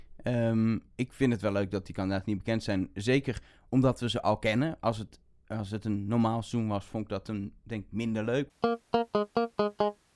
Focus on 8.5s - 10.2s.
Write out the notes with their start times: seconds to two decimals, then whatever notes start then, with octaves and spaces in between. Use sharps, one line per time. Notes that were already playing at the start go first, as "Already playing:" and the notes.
8.64 A#3
8.94 A#3
9.15 G#3
9.37 A#3
9.59 G#3
9.80 G#3